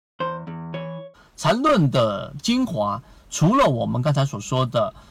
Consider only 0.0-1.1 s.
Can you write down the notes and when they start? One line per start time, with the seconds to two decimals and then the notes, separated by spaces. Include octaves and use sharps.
0.20 E2 C5
0.47 E2
0.74 E3 C#5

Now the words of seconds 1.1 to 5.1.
缠论的精华，除了我们刚才所说的